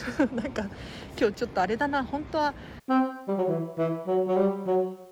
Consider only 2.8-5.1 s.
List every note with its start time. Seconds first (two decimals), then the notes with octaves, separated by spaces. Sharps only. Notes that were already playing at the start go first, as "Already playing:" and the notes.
2.89 C4
3.28 G3
3.38 F#3
3.48 E3
3.79 E3
4.07 F#3
4.28 F#3
4.37 G3
4.67 F#3